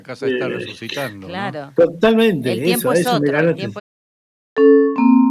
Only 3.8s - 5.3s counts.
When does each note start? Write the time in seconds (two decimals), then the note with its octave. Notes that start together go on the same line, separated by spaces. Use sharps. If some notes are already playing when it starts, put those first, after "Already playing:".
4.57 C#4 A4
4.96 A#3 C4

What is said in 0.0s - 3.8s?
casa está resucitando. Claro. Totalmente. El tiempo es otro, el tiempo